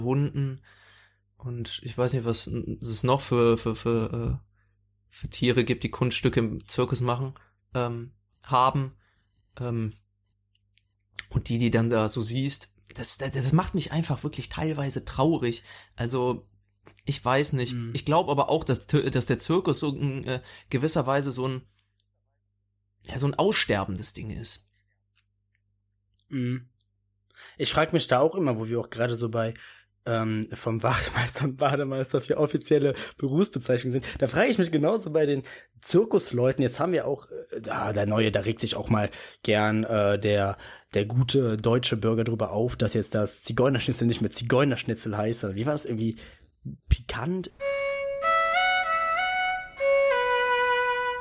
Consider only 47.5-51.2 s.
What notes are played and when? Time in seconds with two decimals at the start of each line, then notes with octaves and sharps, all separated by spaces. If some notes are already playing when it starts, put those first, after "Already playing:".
47.61 C#5
48.23 E5
48.55 F#5
48.86 E5
49.17 F#5
49.79 C#5
50.11 B4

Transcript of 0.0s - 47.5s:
Hunden und ich weiß nicht was es noch für für für äh, für Tiere gibt die Kunststücke im Zirkus machen ähm, haben ähm, und die die dann da so siehst das, das das macht mich einfach wirklich teilweise traurig also ich weiß nicht. Mhm. Ich glaube aber auch, dass, dass der Zirkus so in äh, gewisser Weise so ein ja, so ein aussterbendes Ding ist. Mhm. Ich frage mich da auch immer, wo wir auch gerade so bei ähm, vom Wachmeister und Bademeister für offizielle Berufsbezeichnungen sind. Da frage ich mich genauso bei den Zirkusleuten. Jetzt haben wir auch, äh, da der neue, da regt sich auch mal gern äh, der der gute deutsche Bürger drüber auf, dass jetzt das Zigeunerschnitzel nicht mehr Zigeunerschnitzel heißt. Wie war das irgendwie? Pikant.